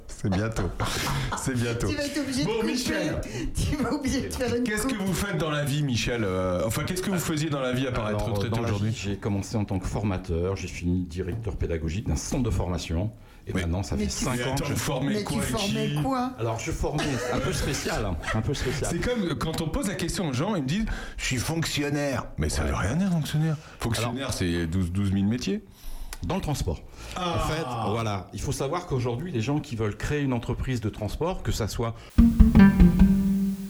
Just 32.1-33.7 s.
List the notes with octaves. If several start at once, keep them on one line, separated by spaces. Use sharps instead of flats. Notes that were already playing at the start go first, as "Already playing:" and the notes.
A#3
A3
A3
G3
F3
G3